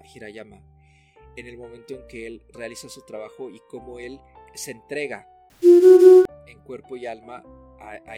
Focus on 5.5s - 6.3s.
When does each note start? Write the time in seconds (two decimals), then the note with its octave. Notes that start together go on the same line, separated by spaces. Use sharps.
5.63 F4
5.81 F#4
6.00 F#4